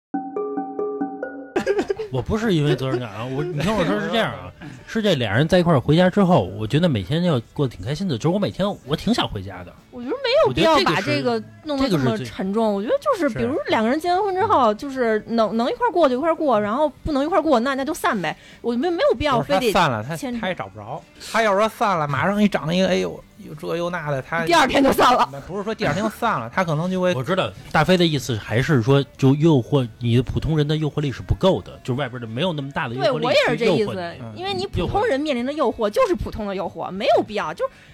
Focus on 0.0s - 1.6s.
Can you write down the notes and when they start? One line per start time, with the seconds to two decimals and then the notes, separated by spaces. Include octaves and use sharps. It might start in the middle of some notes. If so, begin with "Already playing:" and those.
0.14 C#4
0.36 G#4
0.57 C#4
0.79 G#4
1.01 C#4
1.23 C5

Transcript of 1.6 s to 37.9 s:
我不是因为责任感啊，我你听我说是这样啊，是这俩人在一块儿回家之后，我觉得每天要过得挺开心的，就是我每天我挺想回家的。我觉得没有必要把这个弄得这么沉重。我觉得就是，比如两个人结完婚之后，就是能能一块儿过就一块儿过，然后不能一块儿过，那那就散呗。我没没有必要非得散了，他牵他也找不着。他要说散了，马上一长一个，哎呦，又这又那的，他 第二天就散了。不是说第二天就散了，他可能就会我知道大飞的意思还是说，就诱惑你的普通人的诱惑力是不够的，就外边的没有那么大的诱对惑力我也是这意思因为你普通人面临的诱惑就是普通的诱惑，没有必要就是。